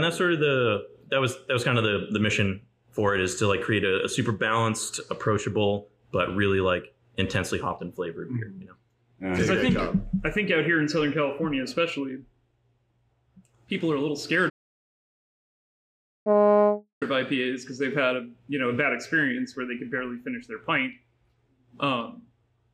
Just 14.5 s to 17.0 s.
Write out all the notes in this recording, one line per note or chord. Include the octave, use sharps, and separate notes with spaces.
G#3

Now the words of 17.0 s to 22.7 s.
of IPAs because they've had a you know a bad experience where they could barely finish their pint. Um,